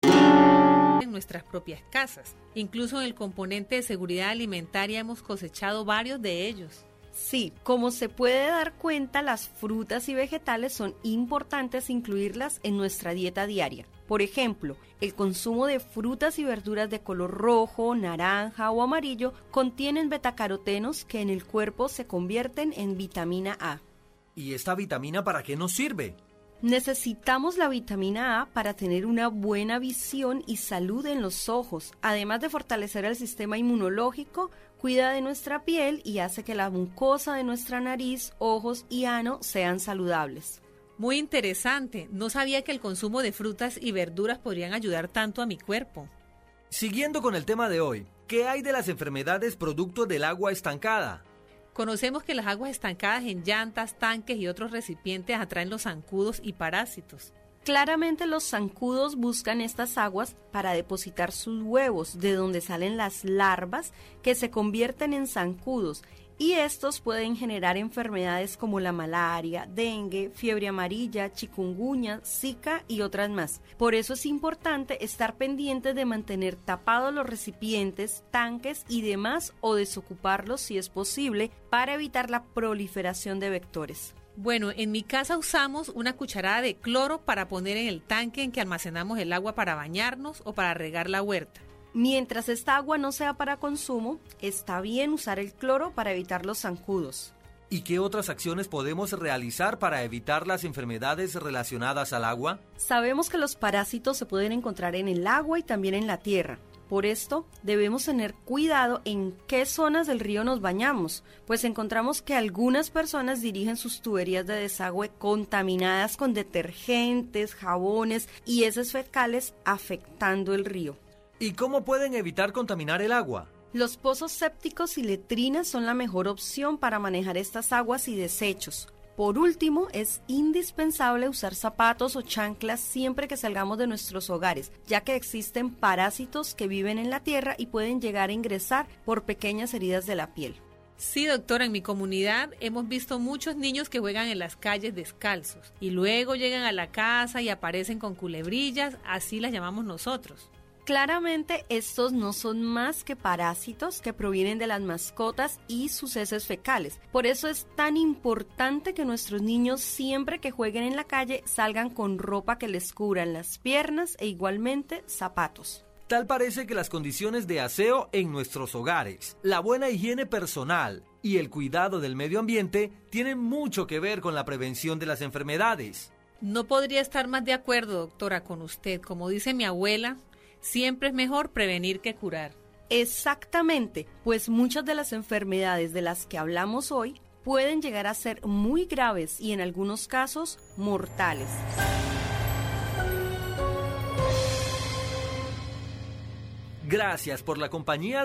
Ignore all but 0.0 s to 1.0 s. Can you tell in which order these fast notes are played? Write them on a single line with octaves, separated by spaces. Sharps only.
C#3 F#3 D4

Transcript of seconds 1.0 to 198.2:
en nuestras propias casas. Incluso en el componente de seguridad alimentaria hemos cosechado varios de ellos. Sí, como se puede dar cuenta, las frutas y vegetales son importantes incluirlas en nuestra dieta diaria. Por ejemplo, el consumo de frutas y verduras de color rojo, naranja o amarillo contienen betacarotenos que en el cuerpo se convierten en vitamina A. ¿Y esta vitamina para qué nos sirve? Necesitamos la vitamina A para tener una buena visión y salud en los ojos, además de fortalecer el sistema inmunológico, cuida de nuestra piel y hace que la mucosa de nuestra nariz, ojos y ano sean saludables. Muy interesante, no sabía que el consumo de frutas y verduras podrían ayudar tanto a mi cuerpo. Siguiendo con el tema de hoy, ¿qué hay de las enfermedades producto del agua estancada? Conocemos que las aguas estancadas en llantas, tanques y otros recipientes atraen los zancudos y parásitos. Claramente los zancudos buscan estas aguas para depositar sus huevos, de donde salen las larvas que se convierten en zancudos y estos pueden generar enfermedades como la malaria, dengue, fiebre amarilla, chikungunya, zika y otras más. Por eso es importante estar pendiente de mantener tapados los recipientes, tanques y demás o desocuparlos si es posible para evitar la proliferación de vectores. Bueno, en mi casa usamos una cucharada de cloro para poner en el tanque en que almacenamos el agua para bañarnos o para regar la huerta. Mientras esta agua no sea para consumo, está bien usar el cloro para evitar los zancudos. ¿Y qué otras acciones podemos realizar para evitar las enfermedades relacionadas al agua? Sabemos que los parásitos se pueden encontrar en el agua y también en la tierra. Por esto, debemos tener cuidado en qué zonas del río nos bañamos, pues encontramos que algunas personas dirigen sus tuberías de desagüe contaminadas con detergentes, jabones y heces fecales afectando el río. ¿Y cómo pueden evitar contaminar el agua? Los pozos sépticos y letrinas son la mejor opción para manejar estas aguas y desechos. Por último, es indispensable usar zapatos o chanclas siempre que salgamos de nuestros hogares, ya que existen parásitos que viven en la tierra y pueden llegar a ingresar por pequeñas heridas de la piel. Sí, doctora, en mi comunidad hemos visto muchos niños que juegan en las calles descalzos y luego llegan a la casa y aparecen con culebrillas, así las llamamos nosotros. Claramente estos no son más que parásitos que provienen de las mascotas y sus heces fecales. Por eso es tan importante que nuestros niños siempre que jueguen en la calle salgan con ropa que les cubran las piernas e igualmente zapatos. Tal parece que las condiciones de aseo en nuestros hogares, la buena higiene personal y el cuidado del medio ambiente tienen mucho que ver con la prevención de las enfermedades. No podría estar más de acuerdo, doctora, con usted. Como dice mi abuela, siempre es mejor prevenir que curar. Exactamente, pues muchas de las enfermedades de las que hablamos hoy pueden llegar a ser muy graves y en algunos casos mortales. Gracias por la compañía